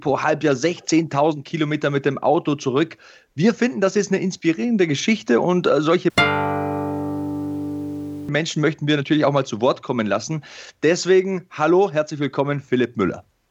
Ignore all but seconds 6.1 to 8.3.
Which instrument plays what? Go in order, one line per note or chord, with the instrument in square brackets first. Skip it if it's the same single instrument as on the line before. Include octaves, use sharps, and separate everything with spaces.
[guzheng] G2 D3 [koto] F5